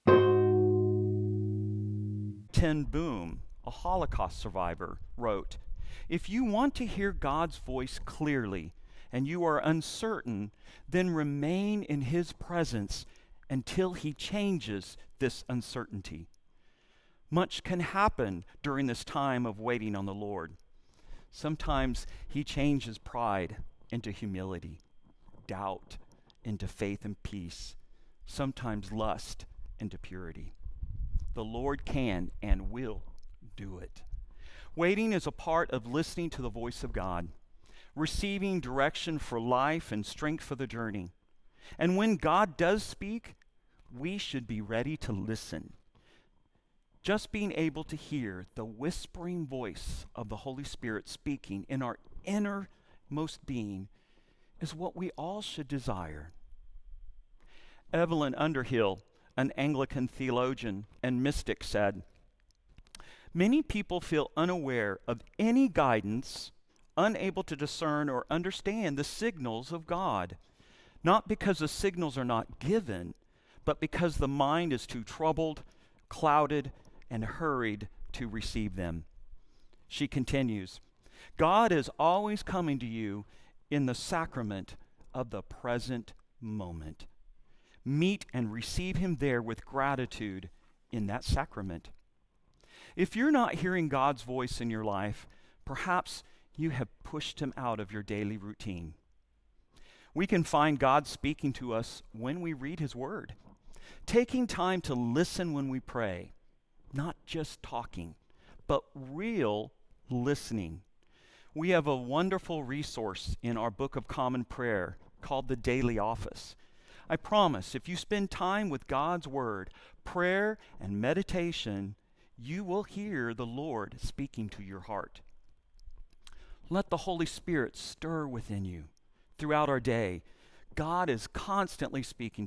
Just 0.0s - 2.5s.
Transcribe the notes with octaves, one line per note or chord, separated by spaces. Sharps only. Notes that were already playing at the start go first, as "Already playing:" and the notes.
G#2 F#4 C5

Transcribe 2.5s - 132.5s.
ten Boom, a Holocaust survivor, wrote If you want to hear God's voice clearly and you are uncertain, then remain in His presence until He changes this uncertainty. Much can happen during this time of waiting on the Lord. Sometimes He changes pride into humility, doubt into faith and peace, sometimes lust into purity. The Lord can and will do it. Waiting is a part of listening to the voice of God, receiving direction for life and strength for the journey. And when God does speak, we should be ready to listen. Just being able to hear the whispering voice of the Holy Spirit speaking in our innermost being is what we all should desire. Evelyn Underhill, an Anglican theologian and mystic, said, Many people feel unaware of any guidance, unable to discern or understand the signals of God, not because the signals are not given, but because the mind is too troubled, clouded, and hurried to receive them. She continues God is always coming to you in the sacrament of the present moment. Meet and receive Him there with gratitude in that sacrament. If you're not hearing God's voice in your life, perhaps you have pushed him out of your daily routine. We can find God speaking to us when we read his word, taking time to listen when we pray, not just talking, but real listening. We have a wonderful resource in our Book of Common Prayer called the Daily Office. I promise, if you spend time with God's Word, prayer and meditation, you will hear the Lord speaking to your heart. Let the Holy Spirit stir within you throughout our day. God is constantly speaking